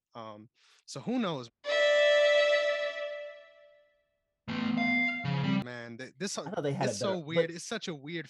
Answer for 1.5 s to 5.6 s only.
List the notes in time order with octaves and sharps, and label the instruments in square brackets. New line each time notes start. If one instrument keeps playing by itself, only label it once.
[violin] D5 E5
[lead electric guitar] E3 A3 [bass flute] B3
[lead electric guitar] F5
[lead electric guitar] C#3 [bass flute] F3
[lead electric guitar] G3 [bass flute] C4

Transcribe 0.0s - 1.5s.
Um, so who knows,